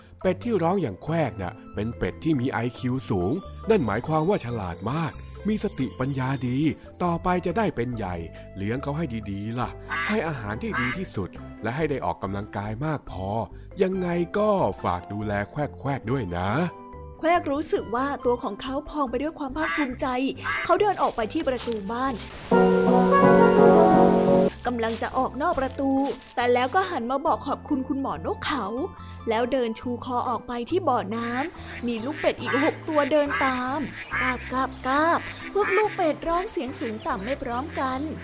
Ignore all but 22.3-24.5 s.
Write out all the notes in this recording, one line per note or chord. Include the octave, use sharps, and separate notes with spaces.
F#3 B3 A#4
F#3 B3
C#5
C#3 F#3 A#3 C#4 B4
A#4
C#3 F#3 A#3 C#4 G#4
F#4
E4
F#4
C#3 F#3 A#3 C#4 D#4
C#3 F#3 A#3 C#4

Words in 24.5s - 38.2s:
กำลังจะออกนอกประตูแต่แล้วก็หันมาบอกขอบคุณคุณหมอนกเขาแล้วเดินชูคอออกไปที่บ่อน้ำมีลูกเป็ดอีกหกตัวเดินตามกาบกาบกาบพวกลูกเป็ดร้องเสียงสูงต่ำไม่พร้อมกัน